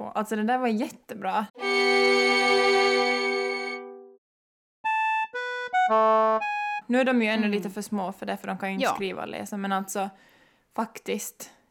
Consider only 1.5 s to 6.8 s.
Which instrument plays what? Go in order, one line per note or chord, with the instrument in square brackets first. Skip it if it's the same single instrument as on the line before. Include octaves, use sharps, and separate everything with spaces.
[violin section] B3 G4 C#7
[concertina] A5
B4
F#5
A3
G#5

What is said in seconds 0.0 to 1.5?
Alltså det där var jättebra.